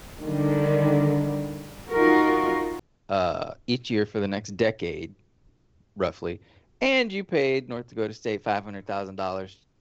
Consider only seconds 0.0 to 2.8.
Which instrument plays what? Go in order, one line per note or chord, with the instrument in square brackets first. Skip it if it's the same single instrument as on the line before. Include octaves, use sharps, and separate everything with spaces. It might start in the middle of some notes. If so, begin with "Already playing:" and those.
[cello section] D3 D#3 G3
D#4 F4 F#4 A#4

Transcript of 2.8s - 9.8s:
uh, each year for the next decade, roughly, and you paid North Dakota State five hundred thousand dollars